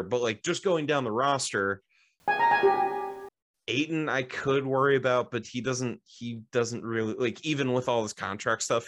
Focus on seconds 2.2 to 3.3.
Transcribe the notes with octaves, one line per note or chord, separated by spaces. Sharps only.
G#5
A#5
G#5
G4